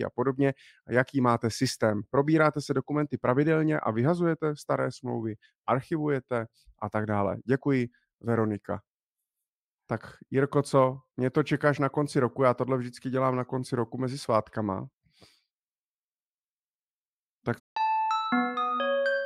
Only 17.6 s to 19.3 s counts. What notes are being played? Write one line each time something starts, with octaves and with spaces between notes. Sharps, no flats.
A5
E6
B3
D#6
C#5
G6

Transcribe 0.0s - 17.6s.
a podobně a jaký máte systém. Probíráte se dokumenty pravidelně a vyhazujete staré smlouvy, archivujete a tak dále. Děkuji, Veronika. Tak Jirko, co? Mě to čekáš na konci roku, já tohle vždycky dělám na konci roku mezi svátkama. Tak